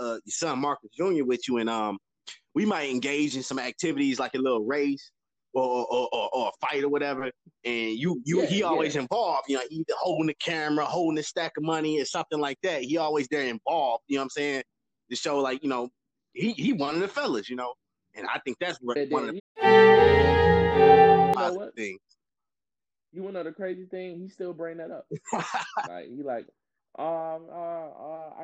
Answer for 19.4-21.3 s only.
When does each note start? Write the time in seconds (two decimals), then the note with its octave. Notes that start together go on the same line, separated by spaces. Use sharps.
19.63 B2 G3 G4 A4
19.99 E2 C#3 E3 G#4 A#4
20.37 A2 F3
20.74 F2 C#3 F3 G4 A4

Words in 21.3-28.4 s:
positive things. You want to know the crazy thing? He still bring that up. like he like, um, uh, uh, I